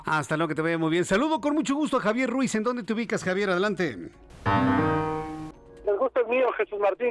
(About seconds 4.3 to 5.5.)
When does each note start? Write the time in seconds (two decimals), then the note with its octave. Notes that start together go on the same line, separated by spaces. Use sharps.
4.46 G2
4.56 C3
4.67 G2
4.78 D#3